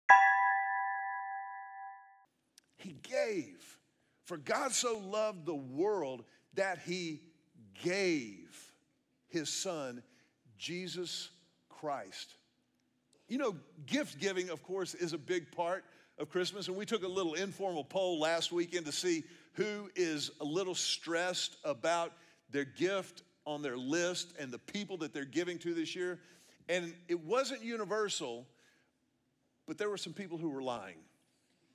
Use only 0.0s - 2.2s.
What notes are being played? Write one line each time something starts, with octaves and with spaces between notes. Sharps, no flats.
G5 B5 G#6 A6 B6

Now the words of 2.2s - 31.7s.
He gave. For God so loved the world that he gave his son, Jesus Christ. You know, gift giving, of course, is a big part of Christmas. And we took a little informal poll last weekend to see who is a little stressed about their gift on their list and the people that they're giving to this year. And it wasn't universal, but there were some people who were lying.